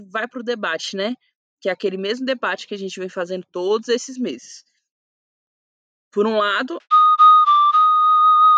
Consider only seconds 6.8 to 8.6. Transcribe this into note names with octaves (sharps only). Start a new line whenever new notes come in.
D#6
D#6
D6
D#6